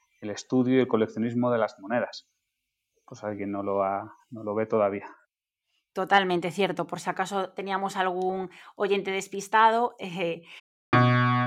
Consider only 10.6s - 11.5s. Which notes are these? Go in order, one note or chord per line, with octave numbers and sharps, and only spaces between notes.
B2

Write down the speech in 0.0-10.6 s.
estudio y el coleccionismo de las monedas. Pues alguien no lo, no lo ve todavía. Totalmente cierto, por si acaso teníamos algún oyente despistado eh,